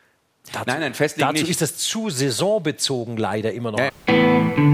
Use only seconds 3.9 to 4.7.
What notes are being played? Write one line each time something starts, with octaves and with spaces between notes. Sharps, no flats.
A2 E3 B3
D3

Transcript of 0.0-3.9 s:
Dazu, nein, nein, festlegen dazu nicht. ist das zu saisonbezogen leider immer noch ja.